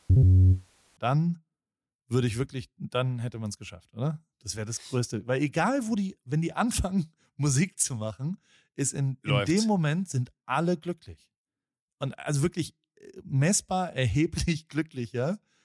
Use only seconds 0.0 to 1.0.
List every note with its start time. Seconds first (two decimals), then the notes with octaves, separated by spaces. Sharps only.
0.10 F#2
0.16 C3
0.23 F#2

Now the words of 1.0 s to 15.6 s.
Dann würde ich wirklich, dann hätte man es geschafft, oder? Das wäre das Größte. Weil egal, wo die, wenn die anfangen, Musik zu machen, ist in, in dem Moment sind alle glücklich. Und also wirklich äh, messbar erheblich glücklicher